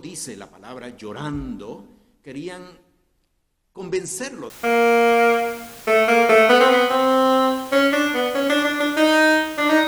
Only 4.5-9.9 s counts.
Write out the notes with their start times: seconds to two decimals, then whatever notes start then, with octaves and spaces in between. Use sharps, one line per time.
4.64 A#3
5.87 A3
6.08 A#3
6.29 A3
6.49 B3
6.60 C4
6.70 B3
6.90 C4
7.72 C#4
7.93 D4
8.14 B3
8.35 C#4
8.49 D4
8.65 D4
8.80 D4
8.96 D#4
9.58 D4
9.69 D#4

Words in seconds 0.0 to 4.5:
dice la palabra llorando, querían convencerlo